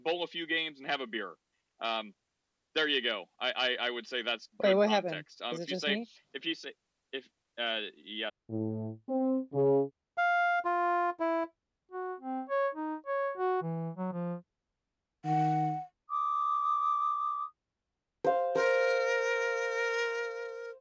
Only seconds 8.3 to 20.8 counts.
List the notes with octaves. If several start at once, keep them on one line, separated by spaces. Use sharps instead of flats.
A2
C4
C#3
F5
F4
E4
F#4
C4
C#5
D#4
C#5
F#4
E3
F#3
F3
D#3 F#5
D6 D#6
C5 F5
A#4 C5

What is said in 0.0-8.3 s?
bowl a few games and have a beer. Um, there you go. I, I, I would say that's Wait, what context. happened? Um, Is if it you just say, me? if you say, if uh, yeah,